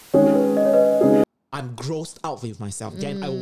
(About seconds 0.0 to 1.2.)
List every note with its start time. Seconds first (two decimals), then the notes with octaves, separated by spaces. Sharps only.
0.14 D#3 G#3 C#4 G#4 C#5
0.35 B4
0.57 D#5
0.65 C#5
0.74 B4 D#5
1.01 C#3 G#3 D#4 G#4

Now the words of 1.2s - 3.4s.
I'm grossed out with myself. Then I Mm.